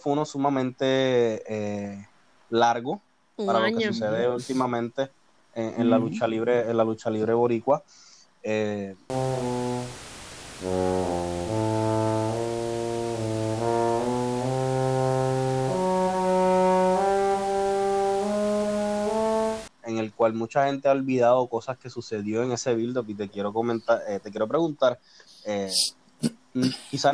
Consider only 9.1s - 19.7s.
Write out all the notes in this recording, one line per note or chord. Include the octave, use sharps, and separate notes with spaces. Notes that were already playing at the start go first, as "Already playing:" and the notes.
Already playing: C3
B2
F#2
F2
A2
A#2
A2
A#2
B2
C3
F#3
F#3
G3
G3
G#3
G#3
A3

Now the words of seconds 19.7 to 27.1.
en el cual mucha gente ha olvidado cosas que sucedió en ese build up y te quiero comentar, eh, te quiero preguntar, eh, quizás